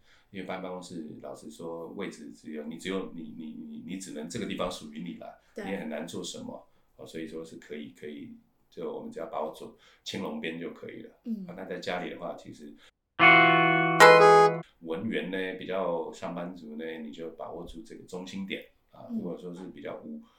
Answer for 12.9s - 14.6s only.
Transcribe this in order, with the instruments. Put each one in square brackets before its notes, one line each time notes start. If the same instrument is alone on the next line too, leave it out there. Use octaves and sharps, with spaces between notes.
[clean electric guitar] E3 F4 F#4
[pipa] G#3 A4 B4 [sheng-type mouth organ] C6
[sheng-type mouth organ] G#4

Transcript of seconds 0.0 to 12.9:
因为一般办公室老实说位置只有你只有你你你你只能这个地方属于你了，对你也很难做什么，哦，所以说是可以可以，就我们只要把握住青龙边就可以了。嗯啊，那在家里的话，其实